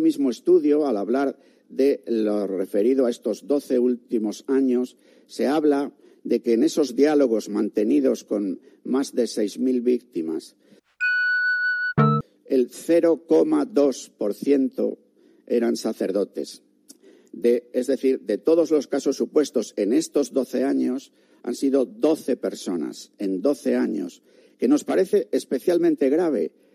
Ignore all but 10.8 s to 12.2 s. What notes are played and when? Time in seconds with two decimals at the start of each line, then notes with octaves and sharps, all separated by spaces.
11.01 F#6 D#7
11.98 D3 A3 A#4 E6